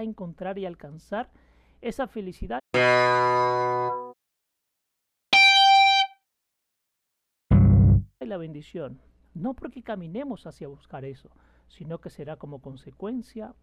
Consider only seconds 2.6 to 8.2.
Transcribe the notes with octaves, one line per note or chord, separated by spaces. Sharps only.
B2
G5
G1 C2 G2 F#3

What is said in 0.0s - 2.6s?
encontrar y alcanzar esa felicidad